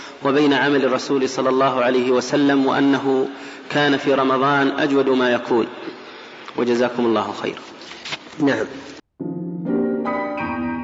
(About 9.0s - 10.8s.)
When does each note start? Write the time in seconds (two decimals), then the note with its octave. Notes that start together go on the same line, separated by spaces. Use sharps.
9.20 D#3 F3
9.65 A#3 C4 D4 F#4 G4 A#4
10.04 D5 G5 B5 D#6 B6 C#7
10.37 E2 A#5 C#6 G6 D7 D#7